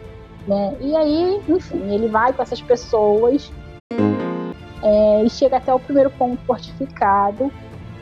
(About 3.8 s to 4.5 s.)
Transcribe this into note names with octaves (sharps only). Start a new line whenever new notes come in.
A#3
G#2 G#3 C4
A#3
F3 G#3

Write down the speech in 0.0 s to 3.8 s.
Né? E aí, enfim, ele vai com essas pessoas